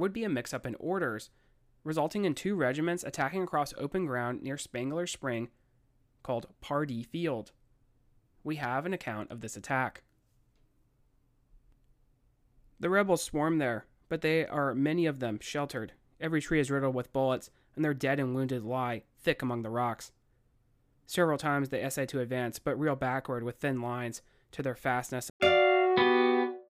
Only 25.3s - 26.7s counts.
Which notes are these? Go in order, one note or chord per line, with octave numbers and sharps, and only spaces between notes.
F#4 D5 F5
B3 G4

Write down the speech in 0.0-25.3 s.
would be a mix up in orders, resulting in two regiments attacking across open ground near Spangler Spring called Pardee Field. We have an account of this attack. The rebels swarm there, but they are many of them sheltered. Every tree is riddled with bullets, and their dead and wounded lie thick among the rocks. Several times they essay to advance, but reel backward with thin lines to their fastness